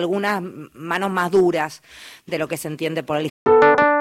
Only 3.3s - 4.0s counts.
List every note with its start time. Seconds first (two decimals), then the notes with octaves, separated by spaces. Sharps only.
3.46 B3 A4
3.62 D4
3.78 D4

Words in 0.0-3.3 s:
algunas manos más duras de lo que se entiende por el